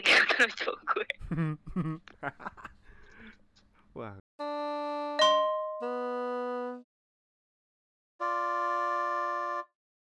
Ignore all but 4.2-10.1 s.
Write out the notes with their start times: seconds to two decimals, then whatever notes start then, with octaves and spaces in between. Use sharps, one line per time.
4.40 D4
5.19 D#5 C6
5.83 B3
8.20 F4 D5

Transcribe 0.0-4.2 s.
gitu sama cowok gue. Wah,